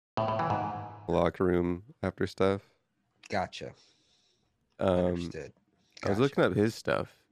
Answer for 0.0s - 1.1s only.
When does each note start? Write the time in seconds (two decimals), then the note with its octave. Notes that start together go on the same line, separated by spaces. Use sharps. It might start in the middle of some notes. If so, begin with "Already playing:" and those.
0.17 A2
0.28 A2
0.39 E3
0.50 G#2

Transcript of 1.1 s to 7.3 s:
locker room after stuff. Gotcha. Um, Understood. I was looking up his stuff,